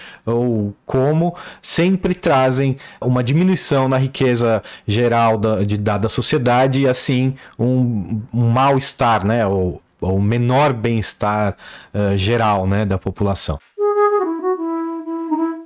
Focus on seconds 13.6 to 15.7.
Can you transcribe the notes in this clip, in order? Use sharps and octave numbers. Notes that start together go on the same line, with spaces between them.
G#4
G#4
G#4
F#4
E4
F#4
E4
E4
D#4
E4